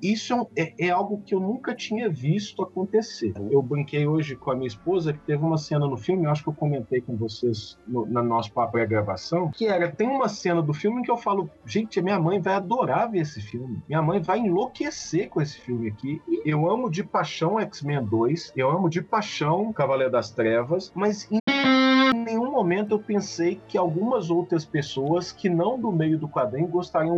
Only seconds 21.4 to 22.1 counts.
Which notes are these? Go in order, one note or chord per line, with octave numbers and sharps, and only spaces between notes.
C#4
C4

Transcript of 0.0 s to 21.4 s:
Isso é, é, é algo que eu nunca tinha visto acontecer. Eu brinquei hoje com a minha esposa que teve uma cena no filme, eu acho que eu comentei com vocês no, na nossa pré-gravação, que era, tem uma cena do filme em que eu falo, gente, minha mãe vai adorar ver esse filme. Minha mãe vai enlouquecer com esse filme aqui. Eu amo de paixão X-Men 2, eu amo de paixão Cavaleiro das Trevas, mas em